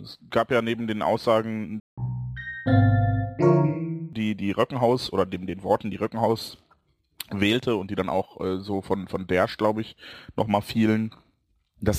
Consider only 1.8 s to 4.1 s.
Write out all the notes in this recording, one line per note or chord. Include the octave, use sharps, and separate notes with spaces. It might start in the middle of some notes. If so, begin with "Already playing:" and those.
B1
G6 A#6
G#1 B2 B3 C4 F5 A6
D3 F3 E4 F4 A#4 C#5
D#3 E3